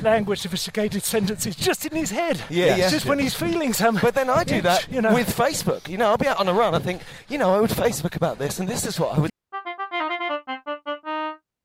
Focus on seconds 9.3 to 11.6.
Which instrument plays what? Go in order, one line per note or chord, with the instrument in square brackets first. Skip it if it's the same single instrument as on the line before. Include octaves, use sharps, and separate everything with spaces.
[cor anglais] G4
F4
G4
F4
D#4
F4
F4
D4
C4
D4
D4
D#4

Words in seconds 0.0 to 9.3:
language, sophisticated sentences just in his head. Yeah, yeah. Just when he's feeling some. Um, but then I do itch, that you know. with Facebook. You know, I'll be out on a run. I think, you know, I would Facebook about this, and this is what I would